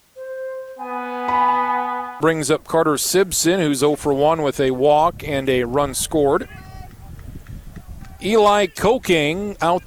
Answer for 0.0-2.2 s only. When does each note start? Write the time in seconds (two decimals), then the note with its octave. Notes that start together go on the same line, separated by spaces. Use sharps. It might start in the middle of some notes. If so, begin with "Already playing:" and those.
0.16 C5
0.79 B3 G#5
1.28 B5